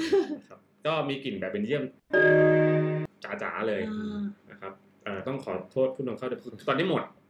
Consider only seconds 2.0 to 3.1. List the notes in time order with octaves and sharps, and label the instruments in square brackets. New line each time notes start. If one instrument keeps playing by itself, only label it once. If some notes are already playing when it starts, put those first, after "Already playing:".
[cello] D#3 [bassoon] D#4 [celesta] F#4 G#4 G#6 [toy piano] D5